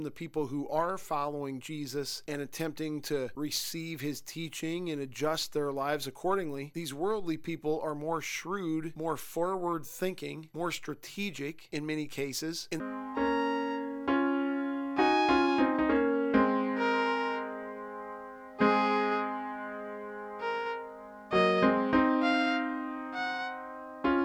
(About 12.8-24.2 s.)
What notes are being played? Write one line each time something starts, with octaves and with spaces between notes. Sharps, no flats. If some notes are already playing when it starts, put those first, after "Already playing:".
Already playing: G#3 C4
A#3 C#4 A#5
C#4 F4
D#4 F#4 G#5
C#4 F4
C4 D#4
D#4
A#3 C#4
G#3 C4
A#4
G#3 C4 G#4
A#4
F#3 A#3 D#5
G#3 C4
C4 D#4
F5
F#5
C#4 F4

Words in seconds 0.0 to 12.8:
the people who are following Jesus and attempting to receive his teaching and adjust their lives accordingly. These worldly people are more shrewd, more forward thinking, more strategic in many cases in